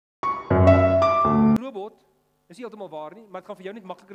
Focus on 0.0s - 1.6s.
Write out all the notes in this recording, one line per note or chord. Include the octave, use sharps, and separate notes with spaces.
C#6
F#2
E5
D6
D2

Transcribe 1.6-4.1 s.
robot Dis heeltemal waar nie, maar dit gaan vir jou net makliker